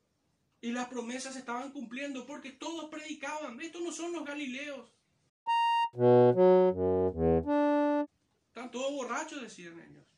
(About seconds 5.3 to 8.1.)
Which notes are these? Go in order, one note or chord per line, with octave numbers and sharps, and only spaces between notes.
A#5
B2
F#3
F#2
E2
D4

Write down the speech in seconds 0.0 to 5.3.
Y las promesas estaban cumpliendo porque todos predicaban. Estos no son los galileos.